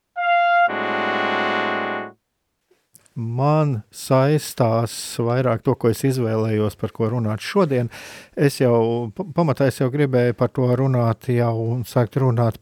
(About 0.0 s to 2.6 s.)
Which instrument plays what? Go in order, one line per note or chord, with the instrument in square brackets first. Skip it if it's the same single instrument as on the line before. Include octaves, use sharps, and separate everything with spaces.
[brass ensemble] F5
A2 G3 G#3 C4 D4 F#4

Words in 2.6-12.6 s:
man saistās vairāk to, ko es izvēlējos, par ko runāt šodien. Es jau pamatā es jau gribēju par to runāt jau un sākt runāt